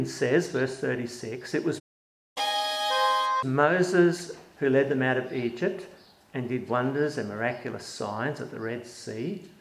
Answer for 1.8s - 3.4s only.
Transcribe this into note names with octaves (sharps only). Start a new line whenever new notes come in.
D#5 G#5
C5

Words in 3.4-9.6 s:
Moses who led them out of Egypt and did wonders and miraculous signs at the Red Sea